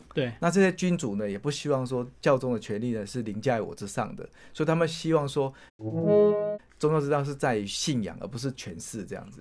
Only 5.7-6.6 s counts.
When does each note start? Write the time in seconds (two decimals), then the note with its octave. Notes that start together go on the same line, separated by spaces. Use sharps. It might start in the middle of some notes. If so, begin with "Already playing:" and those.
5.82 A2
5.92 E3
6.03 G#3